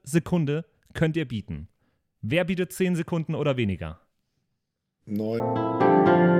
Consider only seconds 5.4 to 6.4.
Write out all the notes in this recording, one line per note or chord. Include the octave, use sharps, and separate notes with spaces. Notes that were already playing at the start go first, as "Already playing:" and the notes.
Already playing: A#2 A3 C4
E4
D3 F3 G3 A3 G4
F3 F4